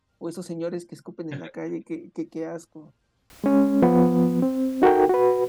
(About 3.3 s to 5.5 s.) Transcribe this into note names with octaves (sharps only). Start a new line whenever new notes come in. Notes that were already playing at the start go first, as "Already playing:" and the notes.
G#3 C#4
F3 B3
C4
D#4 F#4 A4 A#4 G5
F#4 B4